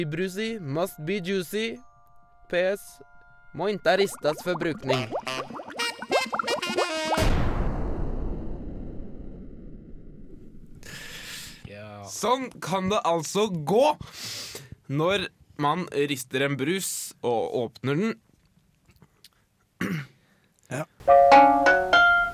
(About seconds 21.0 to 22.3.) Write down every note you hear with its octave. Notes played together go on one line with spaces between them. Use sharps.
C#5 F5 D6
C#4 D4
F#3
F5 G7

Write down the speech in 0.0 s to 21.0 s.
brusi, must be juicy. PS. Må inte ristas för brukning. Sånn kan det altså gå når man rister en brus og åpner den. Ja.